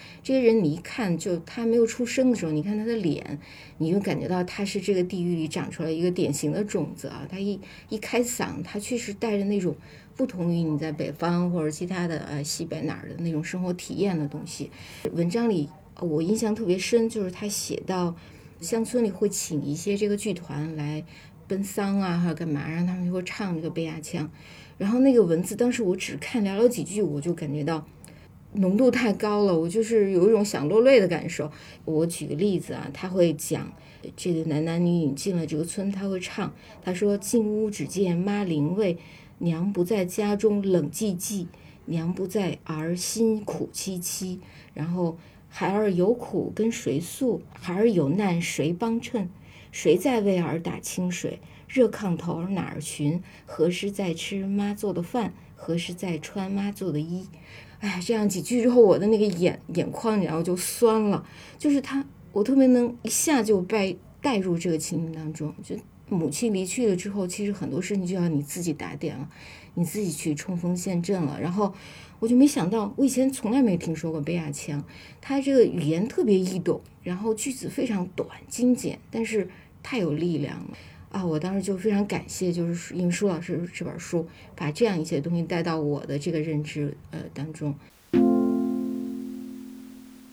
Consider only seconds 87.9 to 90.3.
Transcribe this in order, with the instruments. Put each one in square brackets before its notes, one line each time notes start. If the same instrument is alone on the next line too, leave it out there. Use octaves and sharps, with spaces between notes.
[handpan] A3 C4 F4